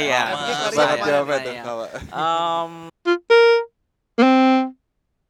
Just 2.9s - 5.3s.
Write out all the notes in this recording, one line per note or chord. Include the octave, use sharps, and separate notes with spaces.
F4
A#4
A#3
C4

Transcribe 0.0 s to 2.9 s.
Iya. Sangat jawab itu. Um,